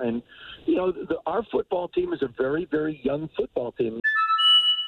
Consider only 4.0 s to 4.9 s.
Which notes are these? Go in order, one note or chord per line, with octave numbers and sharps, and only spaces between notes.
A6
E6
E6
F#7